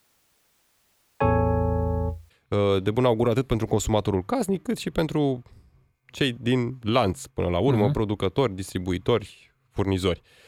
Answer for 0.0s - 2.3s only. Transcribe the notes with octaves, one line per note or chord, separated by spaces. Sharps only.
A1 E2 A4 C#5 G#5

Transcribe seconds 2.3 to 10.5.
uh, de bun augur atât pentru consumatorul casnic, cât și pentru cei din lanț, până la urmă, uh-huh. producători, distribuitori, furnizori.